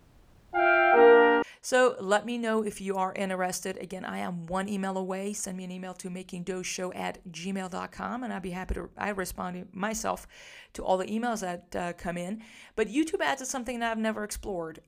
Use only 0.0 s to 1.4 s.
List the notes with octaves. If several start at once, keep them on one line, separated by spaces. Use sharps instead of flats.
F4 E5 F5 G5
A#3 D4 G4 A#4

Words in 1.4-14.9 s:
So let me know if you are interested. Again, I am one email away. Send me an email to makingdoughshow at gmail.com and I'd be happy to, I respond myself to all the emails that uh, come in. But YouTube ads is something that I've never explored.